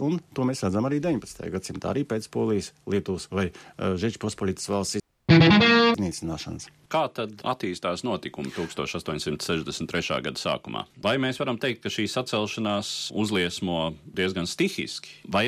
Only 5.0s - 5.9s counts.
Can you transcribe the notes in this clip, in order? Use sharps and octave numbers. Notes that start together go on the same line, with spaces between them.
E3
E3
G#3
A#3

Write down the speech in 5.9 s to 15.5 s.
iznīcināšanas. Kā tad attīstās notikumi 1863. Gada sākumā? Vai mēs varam teikt, ka šī sacelšanās uzliesmo diezgan stihiski, vai